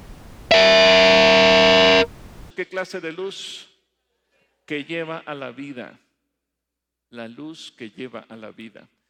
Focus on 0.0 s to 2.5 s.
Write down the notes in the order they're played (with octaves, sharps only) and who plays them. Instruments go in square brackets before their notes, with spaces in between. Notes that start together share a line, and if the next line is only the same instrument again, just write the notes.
[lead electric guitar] A#4 E5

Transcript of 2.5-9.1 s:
¿Qué clase de luz? Que lleva a la vida. La luz que lleva a la vida.